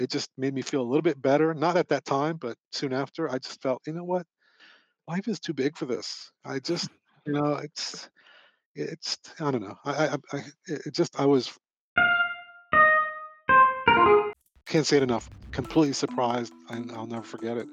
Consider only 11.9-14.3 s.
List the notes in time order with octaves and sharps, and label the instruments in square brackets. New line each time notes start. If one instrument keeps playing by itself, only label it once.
[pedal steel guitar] F5
D#5
C5
A#4
F4
G#4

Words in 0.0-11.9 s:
It just made me feel a little bit better. Not at that time, but soon after, I just felt you know what, life is too big for this. I just you know it's it's I don't know. I I, I it just I was